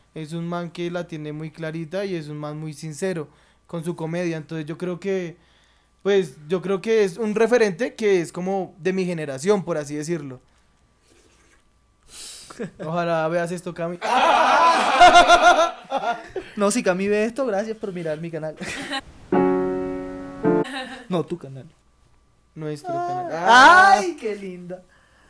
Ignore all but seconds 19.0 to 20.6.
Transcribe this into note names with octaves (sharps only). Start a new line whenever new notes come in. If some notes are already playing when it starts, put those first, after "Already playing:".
F#3 C#4 F#4
D3 F3 A3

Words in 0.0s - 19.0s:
es un man que la tiene muy clarita y es un man muy sincero con su comedia, entonces yo creo que pues yo creo que es un referente que es como de mi generación, por así decirlo. Ojalá veas esto, Cami. No, si Cami ve esto, gracias por mirar mi canal.